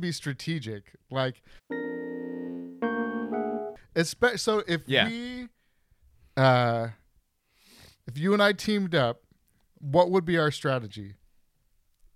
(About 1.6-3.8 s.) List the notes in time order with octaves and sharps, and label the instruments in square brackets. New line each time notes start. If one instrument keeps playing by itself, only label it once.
[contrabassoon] F2 [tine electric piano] D4 A#4 A#6
[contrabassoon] F2
[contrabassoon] D2 [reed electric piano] A#3 [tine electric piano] C#6 G6
[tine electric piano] G#4 E5 F#5